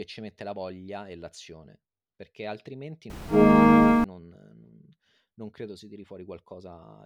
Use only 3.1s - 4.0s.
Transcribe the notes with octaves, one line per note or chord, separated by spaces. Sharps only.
D#3 G#3 A#3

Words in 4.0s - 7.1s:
non non credo si tiri fuori qualcosa